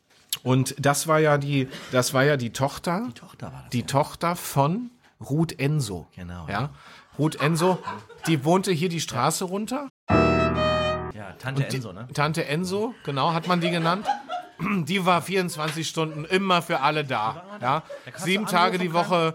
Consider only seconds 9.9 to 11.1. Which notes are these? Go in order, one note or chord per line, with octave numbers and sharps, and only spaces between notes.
E2 B2 G3 A#3 D#4 E5
D#5